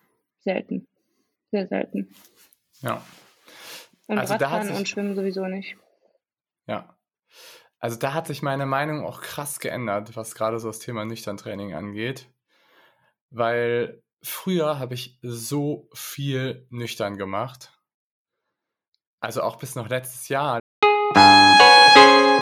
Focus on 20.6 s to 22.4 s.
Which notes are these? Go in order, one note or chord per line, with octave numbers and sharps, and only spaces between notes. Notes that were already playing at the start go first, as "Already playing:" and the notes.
G#4
G2 G#5
B4 C#5 F#5
C#4 G#4 C5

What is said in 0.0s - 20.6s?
selten. Sehr selten. Ja. Und also Radfahren und Schwimmen sowieso nicht. Ja. Also da hat sich meine Meinung auch krass geändert, was gerade so das Thema nüchtern Training angeht weil früher habe ich so viel nüchtern gemacht. Also auch bis noch letztes Jahr.